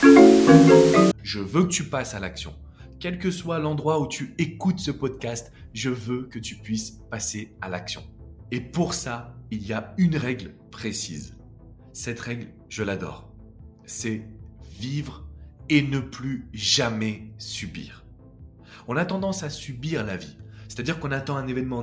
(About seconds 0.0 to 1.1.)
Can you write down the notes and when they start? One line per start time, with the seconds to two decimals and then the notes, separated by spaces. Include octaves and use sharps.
0.03 C#4 F4 A4
0.16 A3 E4 F#4 C#5 F5 F#5
0.47 D#3 E3 C4 C#4 A#4 F5
0.68 F#4 A4 C5 A#5
0.94 F#3 E4 G4 E5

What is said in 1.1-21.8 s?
Je veux que tu passes à l'action. Quel que soit l'endroit où tu écoutes ce podcast, je veux que tu puisses passer à l'action. Et pour ça, il y a une règle précise. Cette règle, je l'adore. C'est vivre et ne plus jamais subir. On a tendance à subir la vie, c'est-à-dire qu'on attend un événement